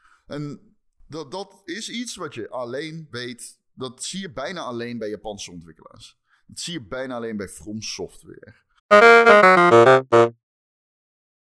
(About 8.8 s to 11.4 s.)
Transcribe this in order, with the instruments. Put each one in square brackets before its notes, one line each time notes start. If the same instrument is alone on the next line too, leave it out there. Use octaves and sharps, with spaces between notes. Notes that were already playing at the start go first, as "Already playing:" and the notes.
[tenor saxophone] G#3
A#3
A#3
G#3
F#3
F3
A#2
C3
A#2